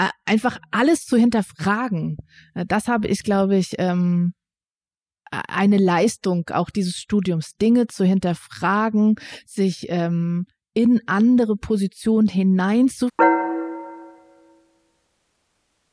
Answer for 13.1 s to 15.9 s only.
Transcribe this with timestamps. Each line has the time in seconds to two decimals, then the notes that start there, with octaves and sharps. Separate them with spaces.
13.19 E4 B4 C#5 F#5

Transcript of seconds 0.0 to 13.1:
einfach alles zu hinterfragen. Das habe ich, glaube ich, ähm, eine Leistung auch dieses Studiums, Dinge zu hinterfragen, sich ähm, in andere Positionen hinein zu